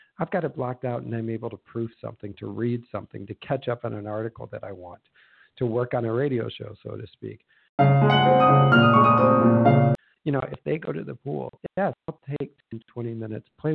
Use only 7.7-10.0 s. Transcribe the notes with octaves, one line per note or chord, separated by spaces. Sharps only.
C#3 F5
G#3
F#5
C4
D#6
C#3
A#2 F6
D#6
G#3 C#6
D#6
C4 D#6
A#2
C#3 F5